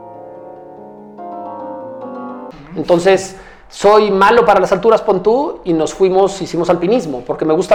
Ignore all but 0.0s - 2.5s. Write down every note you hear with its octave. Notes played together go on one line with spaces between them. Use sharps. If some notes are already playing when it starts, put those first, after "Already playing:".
Already playing: A2 F3 G#4 A#4
D3
F#3
D3
G#3
G#3
F3 D#4 F4
D4 E4
A2
C#4 D#4
F3 C4 D4
A#2
G3 B3 C#4
B3 C#4
D3
C4 D4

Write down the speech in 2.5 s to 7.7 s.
Entonces, soy malo para las alturas, pon tú, y nos fuimos, hicimos alpinismo, porque me gusta